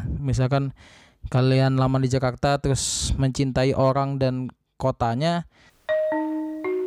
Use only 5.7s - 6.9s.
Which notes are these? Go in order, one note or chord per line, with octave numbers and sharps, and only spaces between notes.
D#5
D#4
F#4